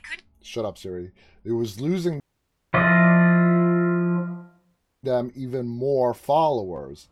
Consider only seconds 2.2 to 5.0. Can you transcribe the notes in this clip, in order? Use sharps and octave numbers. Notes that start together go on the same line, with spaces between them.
F3 E4 F4 D5 D#5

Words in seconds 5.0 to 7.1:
them even more followers,